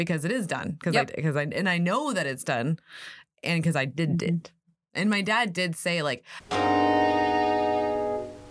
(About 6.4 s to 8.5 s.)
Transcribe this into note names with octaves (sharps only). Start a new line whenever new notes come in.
G2 B2 C4 D#4 G#4 A#4 F#5